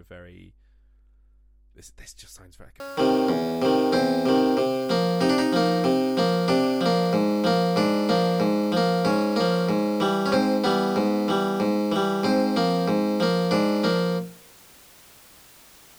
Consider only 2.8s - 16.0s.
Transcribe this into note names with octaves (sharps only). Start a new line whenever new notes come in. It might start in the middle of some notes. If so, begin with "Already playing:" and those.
Already playing: C#4
C3 D#3
E2
C3 D#3
E2 C4
C3 D#3
C3
F3 A#3
C3 D#4
D4
D#4
F3 A#3
C3
F3 A#3
C3 D4
F3 A#3
G#2
F3 A#3
G#2 D4
F3 A#3
G#2
F3 A#3
G#2 C#4
F3 A#3
G#2
E3 G3
C#4
G#2 C4
E3 G3 B3
G#2
E3 G3
G#2
E3 G3
G#2 C4
F3 A#3
G#2
F3 A#3
G#2 D4
F3 A#3